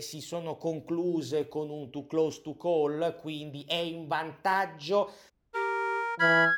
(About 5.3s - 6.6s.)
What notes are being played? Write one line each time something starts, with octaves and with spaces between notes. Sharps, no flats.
G4 A#4
E3 B5 F6 G#6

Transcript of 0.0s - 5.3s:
si sono concluse con un too close to call, quindi è in vantaggio